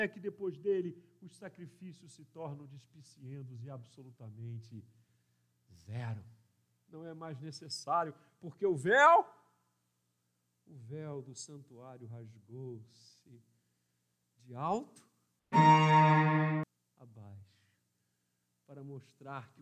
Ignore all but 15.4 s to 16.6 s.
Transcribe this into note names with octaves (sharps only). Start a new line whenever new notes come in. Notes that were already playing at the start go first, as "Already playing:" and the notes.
D#3 A#5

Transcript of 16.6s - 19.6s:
a baixo, para mostrar que